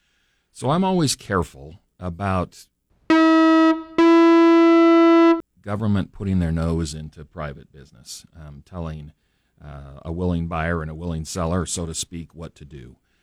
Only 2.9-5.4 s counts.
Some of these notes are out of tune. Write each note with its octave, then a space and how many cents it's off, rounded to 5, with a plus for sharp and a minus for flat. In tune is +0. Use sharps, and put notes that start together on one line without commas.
E4 -40
E4 +20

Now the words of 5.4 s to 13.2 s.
government putting their nose into private business, um, telling uh, a willing buyer and a willing seller, so to speak, what to do.